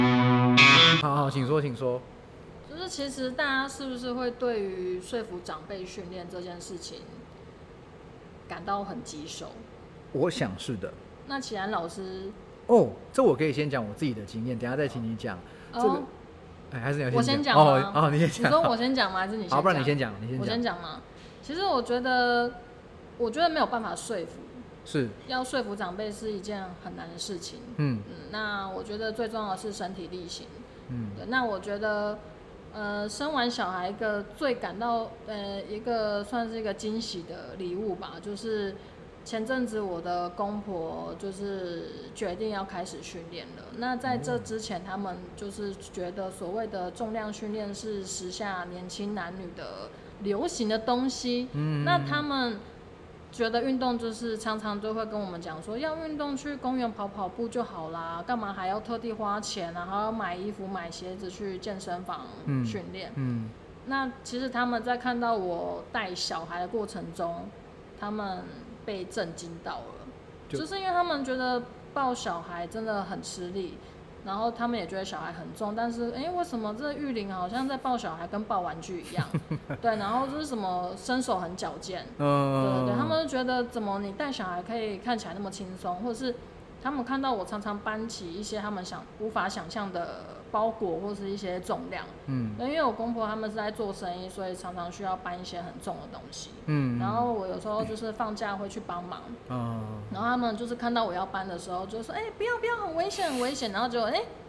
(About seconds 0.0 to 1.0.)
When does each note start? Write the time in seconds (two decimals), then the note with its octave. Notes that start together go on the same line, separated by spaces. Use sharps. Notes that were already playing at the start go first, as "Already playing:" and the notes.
Already playing: B2
0.58 C#3
0.75 E3